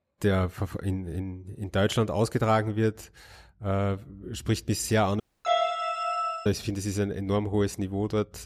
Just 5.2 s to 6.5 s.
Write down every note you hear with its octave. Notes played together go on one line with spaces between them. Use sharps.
E5 F5 E6